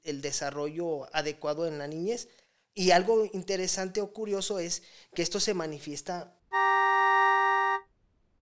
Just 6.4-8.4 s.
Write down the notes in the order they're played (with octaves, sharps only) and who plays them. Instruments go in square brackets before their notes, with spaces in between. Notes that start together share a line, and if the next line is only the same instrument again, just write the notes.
[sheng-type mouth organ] G4 A#5